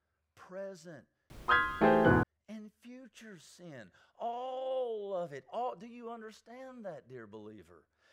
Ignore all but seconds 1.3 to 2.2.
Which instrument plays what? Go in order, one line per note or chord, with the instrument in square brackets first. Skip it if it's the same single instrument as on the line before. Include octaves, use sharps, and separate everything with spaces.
[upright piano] C6 D#6 F6 G6 G#6 B6
E3 A3 G4 G#4 C5 G5
E1 D2 G#2 B2 E3 F#6